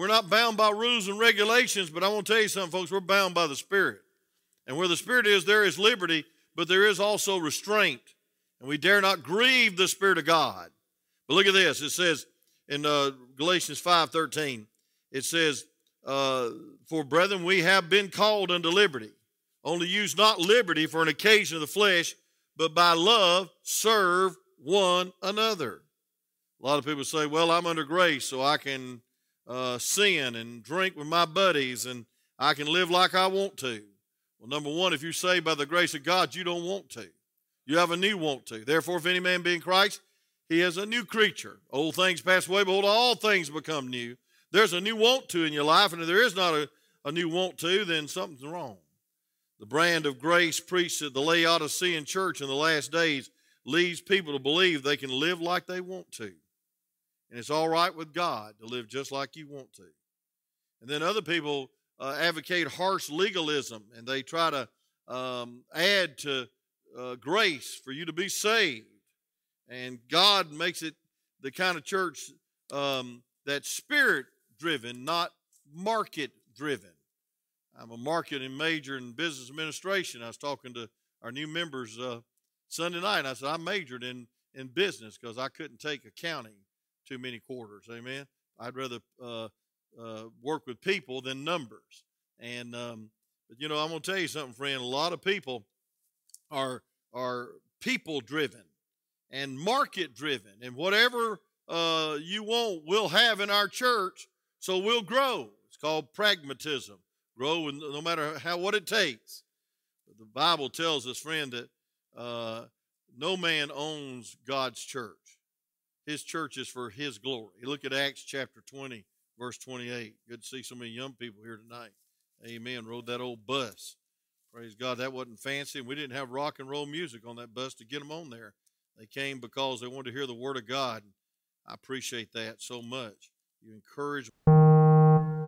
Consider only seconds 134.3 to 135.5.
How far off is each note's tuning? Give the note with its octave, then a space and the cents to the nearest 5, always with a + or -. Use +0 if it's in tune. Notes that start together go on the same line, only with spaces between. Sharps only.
D#3 +0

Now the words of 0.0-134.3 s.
we're not bound by rules and regulations, but I want to tell you something, folks, we're bound by the Spirit. And where the Spirit is, there is liberty, but there is also restraint. And we dare not grieve the Spirit of God. But look at this. It says in uh, Galatians 5.13, it says, uh, For brethren, we have been called unto liberty. Only use not liberty for an occasion of the flesh, but by love serve one another. A lot of people say, Well, I'm under grace, so I can uh, sin and drink with my buddies and I can live like I want to. Well, number one, if you're saved by the grace of God, you don't want to. You have a new want to. Therefore, if any man be in Christ, he is a new creature. Old things pass away, behold, all things become new. There's a new want to in your life, and if there is not a, a new want to, then something's wrong. The brand of grace preached at the Laodicean church in the last days leads people to believe they can live like they want to. And it's all right with God to live just like you want to. And then other people uh, advocate harsh legalism and they try to um, add to uh, grace for you to be saved. And God makes it the kind of church um, that's spirit driven, not market driven. I'm a marketing major in business administration. I was talking to our new members uh, Sunday night, and I said, I majored in, in business because I couldn't take accounting too many quarters. Amen. I'd rather uh, uh, work with people than numbers. And um, but you know, I'm gonna tell you something, friend. A lot of people are are people driven and market driven, and whatever uh, you want, we'll have in our church, so we'll grow. It's called pragmatism. Grow, no matter how what it takes. But the Bible tells us, friend, that uh, no man owns God's church. His church is for His glory. Look at Acts chapter 20, verse 28. Good to see so many young people here tonight. Amen. Rode that old bus. Praise God. That wasn't fancy, and we didn't have rock and roll music on that bus to get them on there. They came because they wanted to hear the Word of God. I appreciate that so much. You encourage